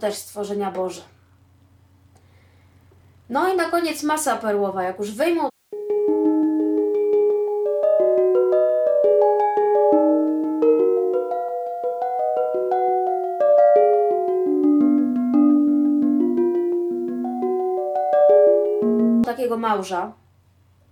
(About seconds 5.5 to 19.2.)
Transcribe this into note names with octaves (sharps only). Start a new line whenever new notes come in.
G#4
G#4
D#4
D#4
D#4
G#4
G#4
G#4
G#4
G#4
G#5
D5
D#5
F#4
F#4
B4
D#5
B4
D5
G#4
G#5
G#5
G#4
D5
D#4
A#4
D#4
D#4
A#4
F#4
F5
B4
F5
F5
F5
B4
F#5
D#5
B4
F#4
F#5
F#4
F5
F5
D5
F5
G#4
F5
F#4
F#4
D4
D4
B3
B3
B3
D4
D4
B3
D4
B3
F4
F4
F4
F4
B3
B3
F#5
F#4
F#5
D5
F#5
D5
G#4
F4
G#4
A#3
A#3